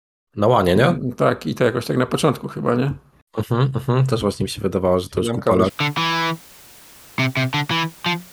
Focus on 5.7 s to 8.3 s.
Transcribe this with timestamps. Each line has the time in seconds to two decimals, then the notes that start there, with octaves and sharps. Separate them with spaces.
5.80 D3
5.98 E3
7.19 C3
7.37 C3
7.54 D3
7.71 E3
8.06 F3